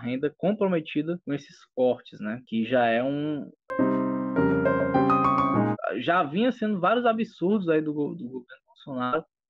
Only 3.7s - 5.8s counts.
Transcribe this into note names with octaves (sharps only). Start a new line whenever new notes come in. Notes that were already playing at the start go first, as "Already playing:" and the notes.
Already playing: C5
C3 G3 C4 D#4
F2 C#3 G3 A#4
A#4
C5
C5
C#3 G3 C4 G5
D#6
C#6
C#6
A#2 G#3 D#4